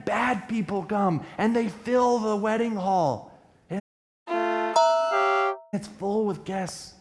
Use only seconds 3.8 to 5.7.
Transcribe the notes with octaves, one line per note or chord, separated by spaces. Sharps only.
A3 F4
E5 A#5 E6 F#6
G4 C#5 F5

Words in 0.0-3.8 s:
bad people come, and they fill the wedding hall. And